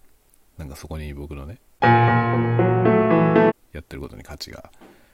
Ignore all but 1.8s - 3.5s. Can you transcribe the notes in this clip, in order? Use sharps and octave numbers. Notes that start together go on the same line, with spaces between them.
A#2 G#5
A#2
A#2
F#3
A3
E3
A3